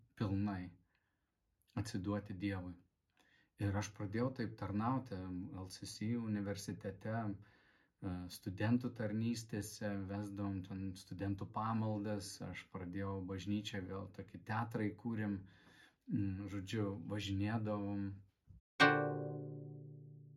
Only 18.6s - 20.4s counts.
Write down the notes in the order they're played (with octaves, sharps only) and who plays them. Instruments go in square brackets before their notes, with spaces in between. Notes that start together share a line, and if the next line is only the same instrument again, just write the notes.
[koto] A#2 D3 F#4 G4 C5 F#5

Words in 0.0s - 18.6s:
pilnai atsiduoti Dievui. Ir aš pradėjau taip tarnauti LCC universitete, studentų tarnystėse, vesdavom ten studentų pamaldas, aš pradėjau bažnyčią, vėl tokį teatrą įkūrėm, mm, žodžiu, važinėdavom